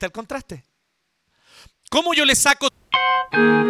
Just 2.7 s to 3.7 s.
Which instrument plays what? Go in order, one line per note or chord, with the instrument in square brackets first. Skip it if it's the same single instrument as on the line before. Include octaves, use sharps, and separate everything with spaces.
[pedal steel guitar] C5 F#5 C6
[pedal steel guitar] D#3 G#5 G6 [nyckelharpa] A#3 G#4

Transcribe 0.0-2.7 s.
el contraste. ¿Cómo yo le saco